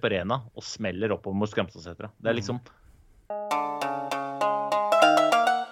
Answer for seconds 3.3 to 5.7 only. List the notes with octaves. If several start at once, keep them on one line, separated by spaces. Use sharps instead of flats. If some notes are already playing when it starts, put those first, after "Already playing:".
Already playing: G#3
D3
C#3
C#3
G#3
G#3
E5
D#3 F5
E5
A#3 F5
F#5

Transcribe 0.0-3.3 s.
på Rena og smeller oppover mot Skremselsetra. Det er liksom